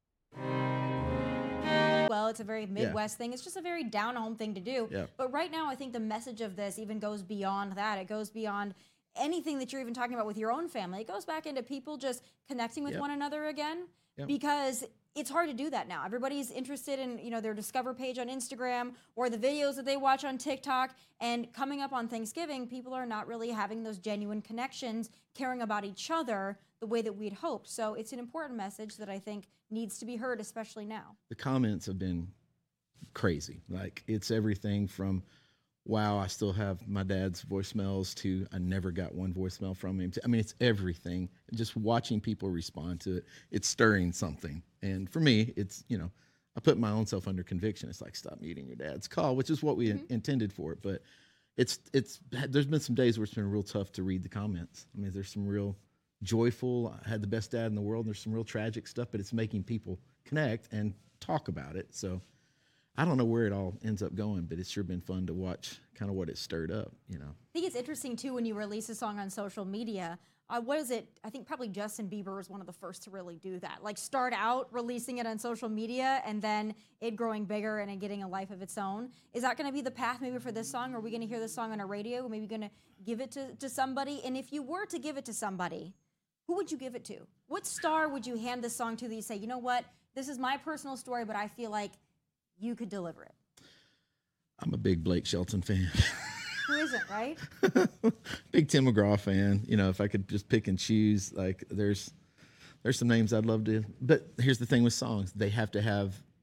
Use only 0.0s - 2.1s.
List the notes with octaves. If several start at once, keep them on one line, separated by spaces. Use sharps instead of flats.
C3 D#3 G3 C4
D#2 C#3 G#3 C4
D#3 A#3 D#4 G4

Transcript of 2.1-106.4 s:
well. It's a very Midwest thing. It's just a very down home thing to do. Yeah. But right now, I think the message of this even goes beyond that. It goes beyond anything that you're even talking about with your own family. It goes back into people just connecting with Yep. one another again Yep. because it's hard to do that now. Everybody's interested in, you know, their discover page on Instagram or the videos that they watch on TikTok and coming up on Thanksgiving, people are not really having those genuine connections, caring about each other the way that we'd hoped. So it's an important message that I think needs to be heard especially now. the comments have been crazy. Like it's everything from wow, I still have my dad's voicemails to I never got one voicemail from him. I mean, it's everything. Just watching people respond to it, it's stirring something. And for me, it's you know, I put my own self under conviction. It's like stop muting your dad's call, which is what we in- mm-hmm. intended for it. But it's it's there's been some days where it's been real tough to read the comments. I mean, there's some real joyful. I had the best dad in the world. and There's some real tragic stuff, but it's making people connect and talk about it. So I don't know where it all ends up going, but it's sure been fun to watch kind of what it stirred up, you know. I think it's interesting too when you release a song on social media. Uh, what is it? I think probably Justin Bieber was one of the first to really do that. Like start out releasing it on social media and then it growing bigger and it getting a life of its own. Is that going to be the path maybe for this song? Are we going to hear this song on a radio? Maybe going to give it to, to somebody? And if you were to give it to somebody, who would you give it to? What star would you hand this song to that you say, you know what? This is my personal story, but I feel like you could deliver it. I'm a big Blake Shelton fan, Who isn't, right? big Tim McGraw fan. You know, if I could just pick and choose, like there's there's some names I'd love to. But here's the thing with songs: they have to have